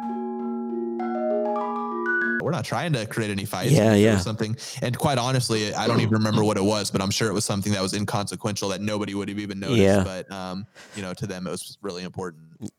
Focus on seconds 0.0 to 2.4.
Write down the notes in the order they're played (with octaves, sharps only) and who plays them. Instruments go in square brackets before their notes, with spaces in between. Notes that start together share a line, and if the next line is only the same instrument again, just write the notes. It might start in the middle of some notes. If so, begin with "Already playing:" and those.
Already playing: [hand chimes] A#3 G#5
F#4
A#3
F4
A#3 F#5
D#5
G#4
G#5
D6
A#3 B5
D6
F4
F#6
A#3 G#6